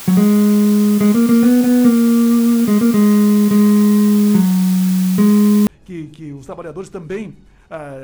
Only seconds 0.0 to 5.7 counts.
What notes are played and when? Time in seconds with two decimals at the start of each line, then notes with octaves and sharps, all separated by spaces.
0.08 F#3
0.17 G#3
1.01 G#3
1.15 A#3
1.29 A#3
1.43 B3
1.64 B3
1.84 A#3
2.68 G#3
2.81 A#3
2.94 G#3
3.51 G#3
4.34 F#3
5.18 G#3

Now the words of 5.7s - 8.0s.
que, que os trabalhadores também ah,